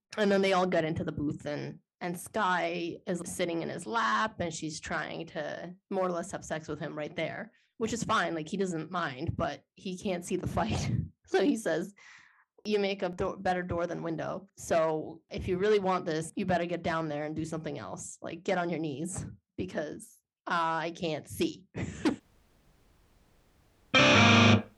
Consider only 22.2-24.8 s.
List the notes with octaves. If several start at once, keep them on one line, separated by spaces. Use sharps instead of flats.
C4 D4
G#2 A#3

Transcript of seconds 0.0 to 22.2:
And then they all get into the booth and and Sky is sitting in his lap and she's trying to more or less have sex with him right there, which is fine. Like he doesn't mind, but he can't see the fight. so he says, You make a door, better door than window. So if you really want this, you better get down there and do something else. Like get on your knees because uh, I can't see.